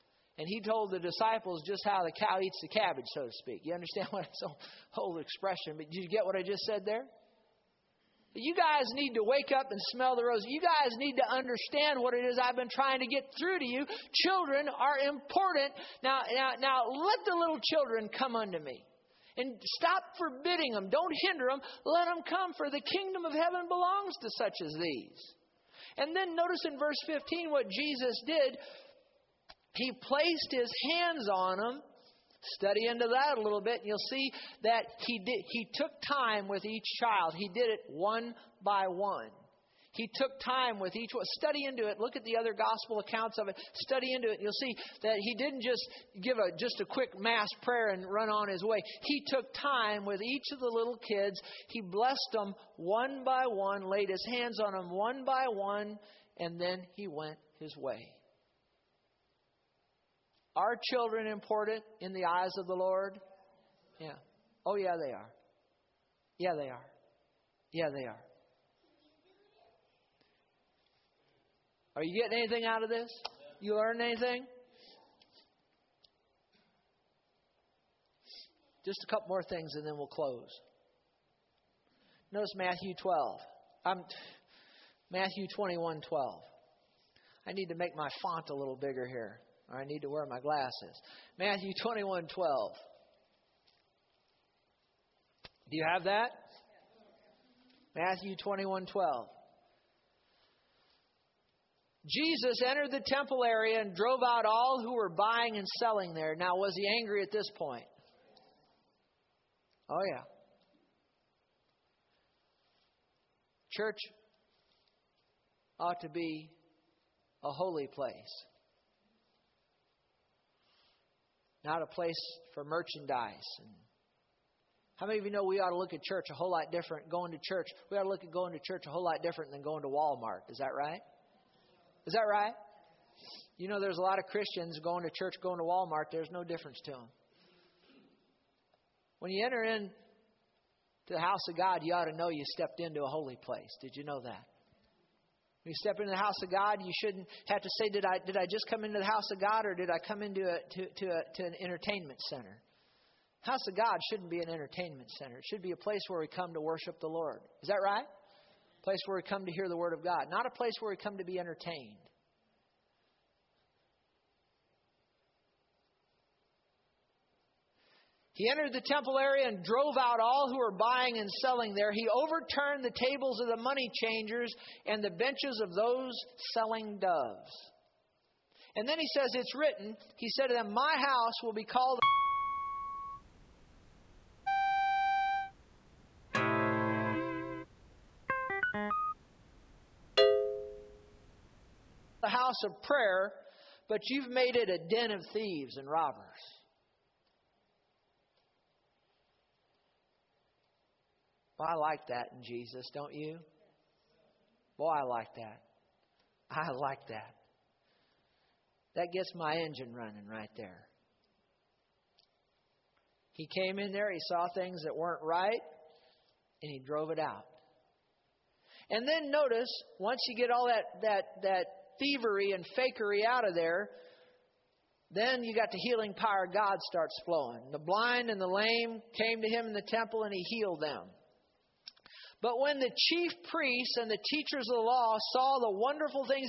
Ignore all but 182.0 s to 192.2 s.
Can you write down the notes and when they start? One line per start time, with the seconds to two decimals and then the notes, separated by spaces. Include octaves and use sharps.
182.02 C#6
184.47 G5
186.35 A2 C3 E4 C5 C#5 D#5 E5
188.30 C5
188.50 G4
188.63 F#6
188.74 G#3
188.90 D#6
190.17 G#4 C5 E5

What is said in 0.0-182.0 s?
And he told the disciples just how the cow eats the cabbage, so to speak. You understand what it's whole expression, but did you get what I just said there? You guys need to wake up and smell the roses. You guys need to understand what it is I've been trying to get through to you. Children are important. Now, now, now let the little children come unto me. And stop forbidding them. Don't hinder them. Let them come, for the kingdom of heaven belongs to such as these. And then notice in verse 15 what Jesus did. He placed his hands on them. Study into that a little bit, and you'll see that he did, he took time with each child. He did it one by one. He took time with each one. Study into it. Look at the other gospel accounts of it. Study into it. You'll see that he didn't just give a just a quick mass prayer and run on his way. He took time with each of the little kids. He blessed them one by one, laid his hands on them one by one, and then he went his way. Are children important in the eyes of the Lord? Yeah. Oh, yeah, they are. Yeah, they are. Yeah, they are. Are you getting anything out of this? You learn anything? Just a couple more things and then we'll close. Notice Matthew 12. I'm Matthew 21 12. I need to make my font a little bigger here, or I need to wear my glasses. Matthew 21 12. Do you have that? Matthew 21 12. Jesus entered the temple area and drove out all who were buying and selling there. Now, was he angry at this point? Oh, yeah. Church ought to be a holy place, not a place for merchandise. How many of you know we ought to look at church a whole lot different? Going to church, we ought to look at going to church a whole lot different than going to Walmart. Is that right? Is that right? You know, there's a lot of Christians going to church, going to Walmart. There's no difference to them. When you enter in to the house of God, you ought to know you stepped into a holy place. Did you know that? When you step into the house of God, you shouldn't have to say, "Did I did I just come into the house of God, or did I come into a, to to, a, to an entertainment center?" House of God shouldn't be an entertainment center. It should be a place where we come to worship the Lord. Is that right? Place where we come to hear the Word of God, not a place where we come to be entertained. He entered the temple area and drove out all who were buying and selling there. He overturned the tables of the money changers and the benches of those selling doves. And then he says, It's written, He said to them, My house will be called